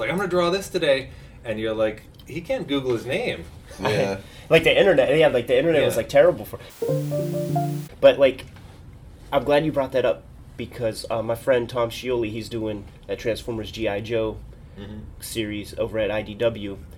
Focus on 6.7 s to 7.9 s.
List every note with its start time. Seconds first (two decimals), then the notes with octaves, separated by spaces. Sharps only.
6.82 A#4
6.88 D3 C5
7.11 D5
7.18 F3
7.33 D5
7.49 D3
7.55 F5